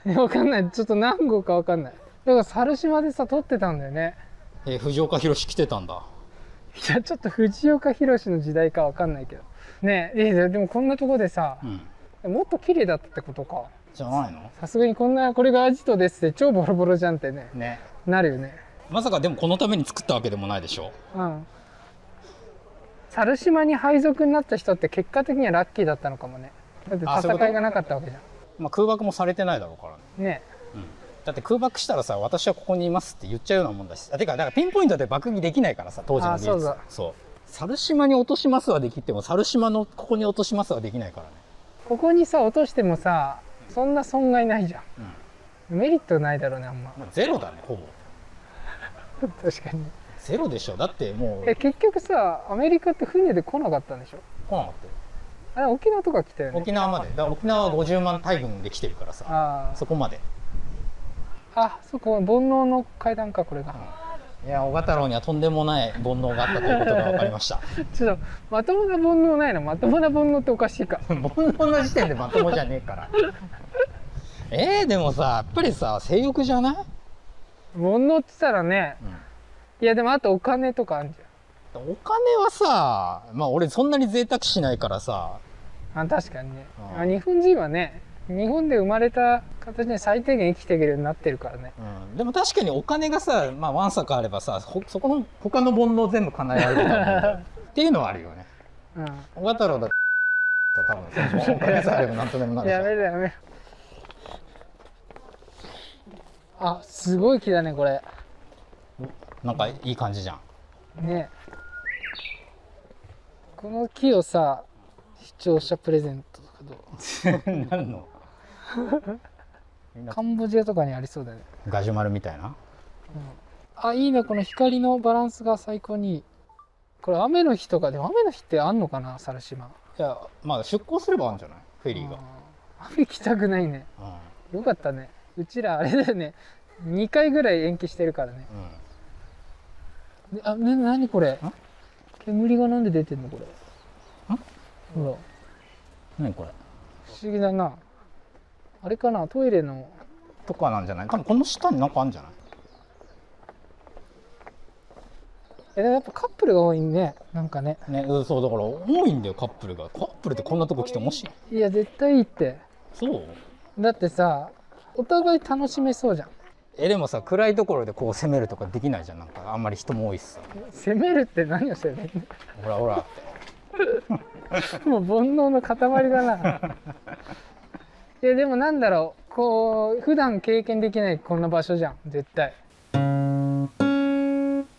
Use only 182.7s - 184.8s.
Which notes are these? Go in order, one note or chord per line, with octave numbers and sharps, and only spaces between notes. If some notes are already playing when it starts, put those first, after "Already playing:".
C#3
C#4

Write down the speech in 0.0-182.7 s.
わかんない。ちょっと何号かわかんない。だから猿島でさ撮ってたんだよね。えー藤岡弘来てたんだ。いやちょっと藤岡弘の時代かわかんないけど。ねえいやでもこんなとこでさうん。もっと綺麗だったってことか。じゃないの？さすがにこんなこれがアジトですって超ボロボロじゃんってねね。なるよね。まさかでもこのために作ったわけでもないでしょ？うん。猿島に配属になった人って結果的にはラッキーだったのかもねだって戦いがなかったわけじゃまあ空爆もされてないだろうからね。んねだって空爆したらさ、私はここにいますって言っちゃうようなもんだし。あてか、だからピンポイントで爆撃できないからさ、当時の技術。あそうだそう。猿島に落としますはできても、猿島のここに落としますはできないからね。ここにさ落としてもさそんな損害ないじゃん、メリットないだろうねあんままあ、ゼロだね、ほぼ。確かにゼロでしょ。だってもう、え結局さアメリカって船で来なかったんでしょ？来なかったよ。あれ沖縄とか来たよね。沖縄まで。だ沖縄は50万大軍で来てるからさ、あそこまで。ああそこ煩悩の階段かこれが、いや、小太郎にはとんでもない煩悩があったということが分かりました。ちょっとまともな煩悩ないの？まともな煩悩っておかしいか。煩悩の時点でまともじゃねえから。えー、でもさ、やっぱりさ、性欲じゃない、煩悩って言ったらね。いやでもあとお金とかあるじお金はさ、まあ俺そんなに贅沢しないからさ、ゃんあ確かにね、うんあ日本人はね日本で生まれた形で最低限生きていけるようになってるからね。うん、でも確かにお金がさ、まあわんさかあればさ、ほそこの他の煩悩全部叶えられる っていうのはあるよね。うん。小太郎だって多分さ、お金さえあればなんとでもなるやん。めろやめろ。あすごい木だねこれ。なんかいい感じじゃん。ね。この木をさ視聴者プレゼントとかどう？何の？カンボジアとかにありそうだね。ガジュマルみたいな？あいいね。この光のバランスが最高にいい。これ雨の日とかでも雨の日ってあんのかな？猿島。いや、まあ出港すればあるんじゃない？フェリーが。雨来たくないね。うん。よかったね。うちらあれだよね。2回ぐらい延期してるからね。うん。であね何これ？煙がなんで出てんのこれ？ほら何これ？不思議だな。あれかな？トイレの。とかなんじゃない？多分この下になんかあるんじゃない？えやっぱカップルが多いね。なんかね。ね、うんそうだから多いんだよカップルが。カップルってこんなとこ来てもし？いや絶対いいって。そう？だってさお互い楽しめそうじゃん。えでもさ暗いところでこう攻めるとかできないじゃん。なんかあんまり人も多いしさ。攻めるって何をしてるほらほらって。のもう煩悩の塊だな。いや、でもなんだろう、こう、普段経験できないこんな場所じゃん、絶対。